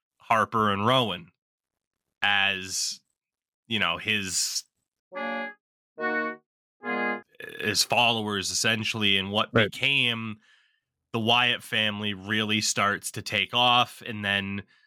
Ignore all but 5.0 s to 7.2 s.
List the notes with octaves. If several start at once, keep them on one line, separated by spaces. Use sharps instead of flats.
F#3 A#3 D4 G#4
D#3 A#3 D#4 F#4
A#2 G#3 B3 F4 G#4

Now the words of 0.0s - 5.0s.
Harper and Rowan as, you know, his